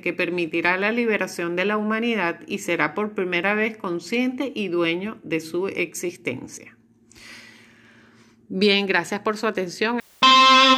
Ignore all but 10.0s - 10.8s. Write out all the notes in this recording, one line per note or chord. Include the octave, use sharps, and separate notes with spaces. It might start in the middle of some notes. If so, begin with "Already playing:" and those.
C4